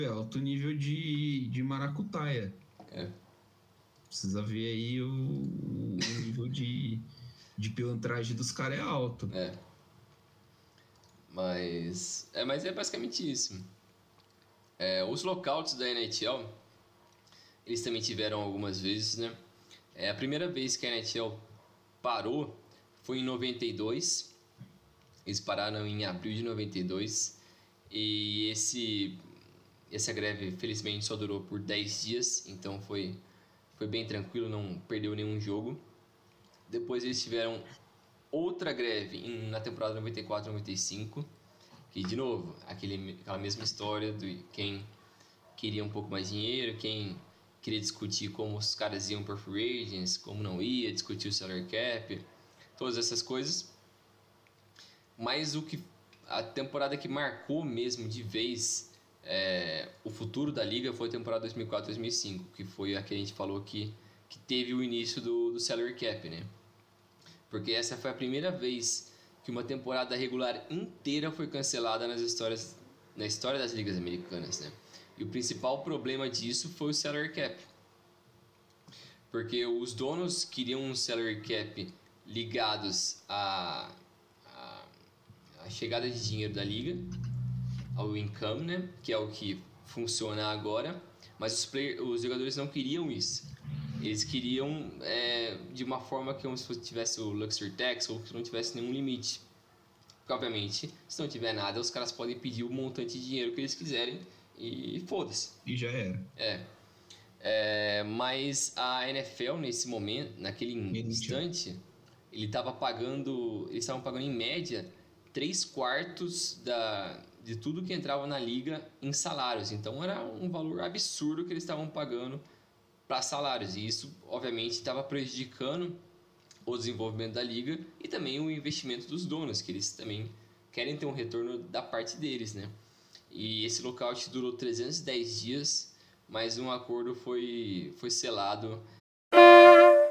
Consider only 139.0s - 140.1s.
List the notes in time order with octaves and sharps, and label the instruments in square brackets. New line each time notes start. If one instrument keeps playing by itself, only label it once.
[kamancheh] F4 [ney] D5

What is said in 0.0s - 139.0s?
É alto nível de, de maracutaia. É. Precisa ver aí o, o nível de, de pilantragem dos caras é alto. É. Mas é, mas é basicamente isso. É, os lockouts da NHL, eles também tiveram algumas vezes, né? É, a primeira vez que a NHL parou foi em 92. Eles pararam em abril de 92. E esse, essa greve, felizmente, só durou por 10 dias. Então foi foi bem tranquilo, não perdeu nenhum jogo. Depois eles tiveram outra greve na temporada 94-95, que de novo, aquele, aquela mesma história de quem queria um pouco mais dinheiro, quem queria discutir como os caras iam por free agents, como não ia, discutir o salary cap, todas essas coisas. Mas o que a temporada que marcou mesmo de vez é, o futuro da liga foi a temporada 2004-2005, que foi a que a gente falou que, que teve o início do, do salary cap, né? Porque essa foi a primeira vez que uma temporada regular inteira foi cancelada nas histórias, na história das ligas americanas, né? E o principal problema disso foi o salary cap. Porque os donos queriam um salary cap ligados à, à, à chegada de dinheiro da liga ao income, né? Que é o que funciona agora. Mas os, player, os jogadores não queriam isso. Eles queriam é, de uma forma que como se tivesse o Luxury Tax ou que não tivesse nenhum limite. Porque, obviamente, se não tiver nada, os caras podem pedir o montante de dinheiro que eles quiserem e foda-se. E já era. É. é. Mas a NFL, nesse momento, naquele instante, ele estava pagando. Eles estavam pagando em média 3 quartos da, de tudo que entrava na liga em salários. Então era um valor absurdo que eles estavam pagando para salários. E isso, obviamente, estava prejudicando o desenvolvimento da liga e também o investimento dos donos, que eles também querem ter um retorno da parte deles, né? E esse lockout durou 310 dias, mas um acordo foi, foi selado